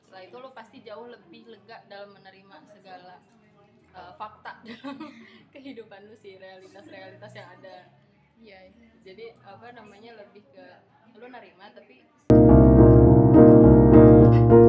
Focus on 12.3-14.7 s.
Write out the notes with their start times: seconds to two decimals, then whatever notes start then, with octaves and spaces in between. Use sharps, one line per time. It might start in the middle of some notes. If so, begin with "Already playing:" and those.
Already playing: C2 A#2 A#3 D#4
12.49 C2
12.77 A#2 A#3 D#4
13.06 C2
13.34 A#2 A#3 D#4
13.63 C2
13.91 A#2 A#3 D#4
14.21 A#2
14.49 A#3 F4 A#4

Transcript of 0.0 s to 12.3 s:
setelah itu lu pasti jauh lebih lega dalam menerima segala eh, fakta dalam kehidupan lu sih realitas-realitas yang ada Iya. jadi apa namanya lebih ke lu nerima tapi